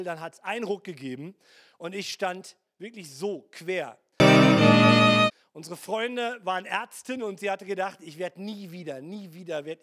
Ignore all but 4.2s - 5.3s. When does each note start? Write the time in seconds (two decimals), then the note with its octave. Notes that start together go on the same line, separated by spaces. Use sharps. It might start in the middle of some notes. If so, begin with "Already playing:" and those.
Already playing: C3 D#3 G3 C4 D#4 D5
4.60 A#2 G#3 D4 D#5